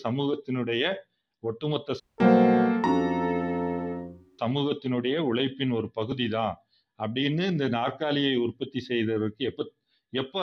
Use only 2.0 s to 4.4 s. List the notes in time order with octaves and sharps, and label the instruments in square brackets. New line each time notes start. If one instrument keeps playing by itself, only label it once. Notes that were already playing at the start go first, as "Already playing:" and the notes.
[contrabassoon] B2 [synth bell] F#3 G3 G5 [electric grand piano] A#3 C5 [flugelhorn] A4
[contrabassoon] F2 [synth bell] C#4 D4 F#4 [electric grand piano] A#5